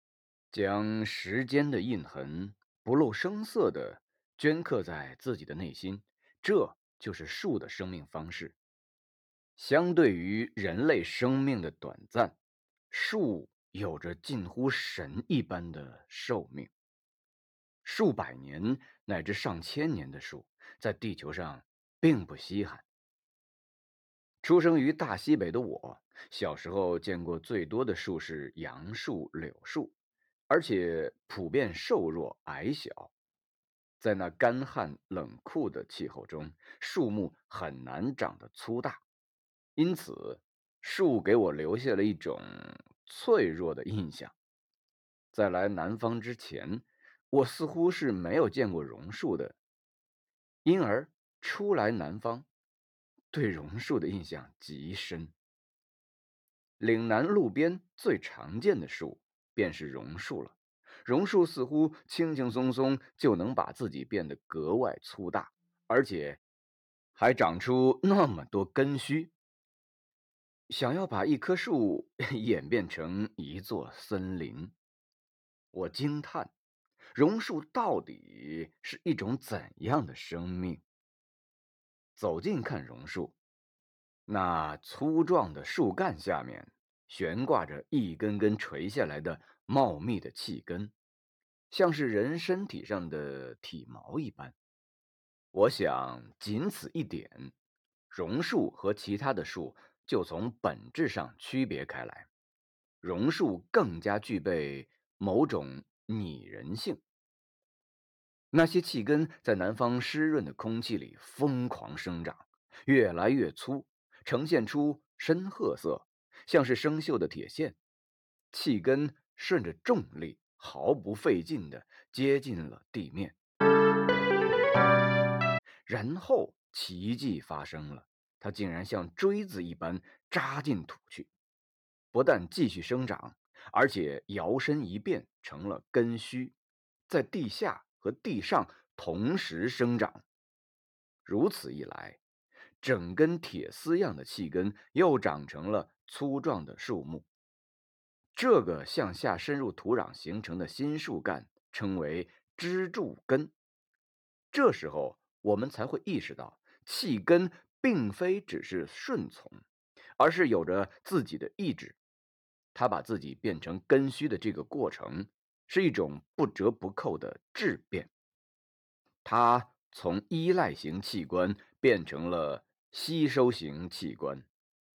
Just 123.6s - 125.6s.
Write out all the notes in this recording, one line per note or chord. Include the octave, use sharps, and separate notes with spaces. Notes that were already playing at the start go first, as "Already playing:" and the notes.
Already playing: C#3 G3 C#4 E4 A4
B4
G4
A4
B4
C#5
B2 G3 C#4 D5
E5